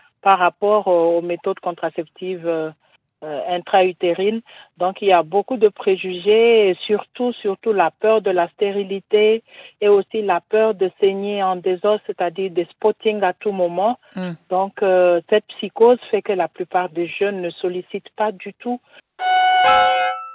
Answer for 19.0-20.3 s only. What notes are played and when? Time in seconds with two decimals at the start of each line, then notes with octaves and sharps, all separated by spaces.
19.23 F#5
19.64 C5 G#5 E6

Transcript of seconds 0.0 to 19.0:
par rapport euh, aux méthodes contraceptives euh, intra-utérines. Donc il y a beaucoup de préjugés et surtout, surtout la peur de la stérilité et aussi la peur de saigner en désordre, c'est-à-dire des spotting à tout moment. Mm. Donc euh, cette psychose fait que la plupart des jeunes ne sollicitent pas du tout